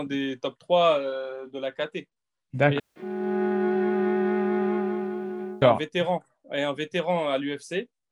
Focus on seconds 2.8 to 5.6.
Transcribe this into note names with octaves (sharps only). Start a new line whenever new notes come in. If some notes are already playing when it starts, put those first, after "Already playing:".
G#3 F#4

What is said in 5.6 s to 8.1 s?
Et un vétéran, et un vétéran à l'UFC.